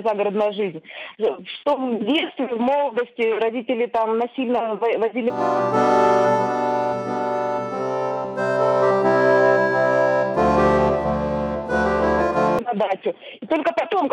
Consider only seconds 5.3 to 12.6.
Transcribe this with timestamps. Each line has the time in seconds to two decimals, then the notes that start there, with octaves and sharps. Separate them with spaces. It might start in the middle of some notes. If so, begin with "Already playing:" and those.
Already playing: B2 G3 B3 D4
5.39 F4
5.56 G4
5.72 B2 G3 B3 D4 A4
6.39 B2 G3 B3 D4
7.05 B2 G3 B3 D4
7.71 C3 G3 C4
8.37 C3 G3 C4 C5
8.60 A4
8.82 G4
9.03 C3 G3 C4 E4
9.70 C3 G3 C4
10.36 D2 D3 F3 A3 F4
10.57 G4
11.02 D2 D3 F3 A3
11.68 D2 D3 F3 A3 B4
11.85 G4
12.02 E4
12.18 F4
12.35 D3 F3 A3 F4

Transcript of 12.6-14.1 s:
на дачу. И только потом,